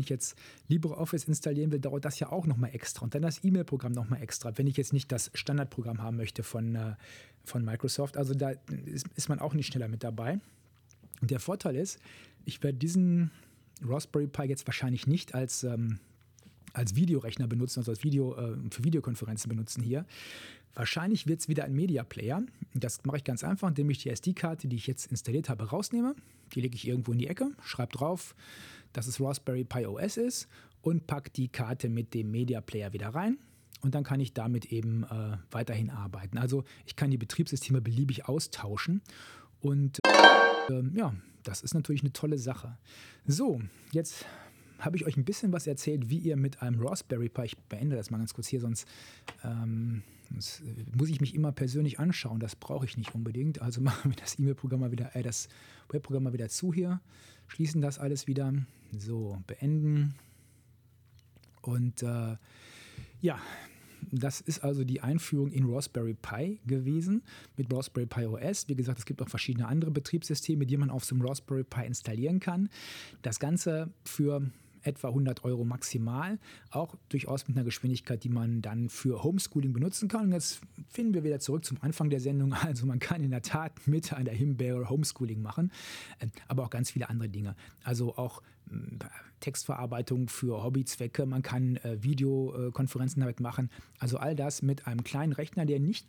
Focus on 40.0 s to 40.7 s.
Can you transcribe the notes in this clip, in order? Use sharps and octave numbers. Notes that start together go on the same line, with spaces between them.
A#4 C5 C#5 G5 A5